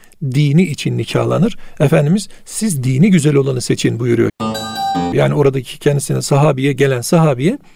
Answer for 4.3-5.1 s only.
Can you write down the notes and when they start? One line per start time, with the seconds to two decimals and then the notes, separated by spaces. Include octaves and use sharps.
4.40 A2
4.55 G5
4.76 G5
4.95 F2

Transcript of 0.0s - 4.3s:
dini için nikahlanır. Efendimiz siz dini güzel olanı seçin buyuruyor.